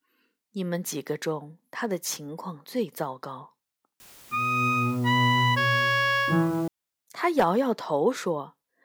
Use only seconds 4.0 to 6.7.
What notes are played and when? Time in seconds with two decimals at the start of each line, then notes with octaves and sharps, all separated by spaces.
4.33 B2 D#6
5.05 B5
5.57 C#5
6.30 E3